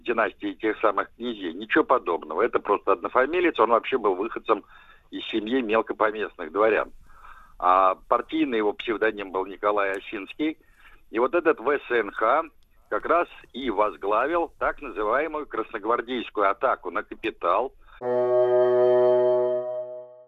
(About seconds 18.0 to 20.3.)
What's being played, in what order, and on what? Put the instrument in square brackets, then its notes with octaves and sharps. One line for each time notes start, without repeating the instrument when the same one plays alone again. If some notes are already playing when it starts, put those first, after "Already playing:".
[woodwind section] B2 [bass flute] D#5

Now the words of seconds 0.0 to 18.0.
династии тех самых князей. Ничего подобного. Это просто однофамилец. Он вообще был выходцем из семьи мелкопоместных дворян. А партийный его псевдоним был Николай Осинский. И вот этот ВСНХ как раз и возглавил так называемую красногвардейскую атаку на капитал,